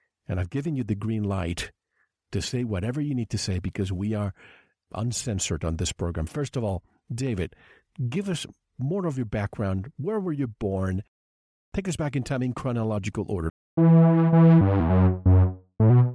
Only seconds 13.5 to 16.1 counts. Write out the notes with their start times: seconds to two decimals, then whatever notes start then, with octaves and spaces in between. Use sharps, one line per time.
13.77 E3
14.33 E3
14.61 G2
14.80 E2
14.89 F#2
15.26 F#2
15.80 A2
15.90 B2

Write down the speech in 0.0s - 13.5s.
And I've given you the green light to say whatever you need to say because we are uncensored on this program. First of all, David, give us more of your background. Where were you born? Take us back in time in chronological order.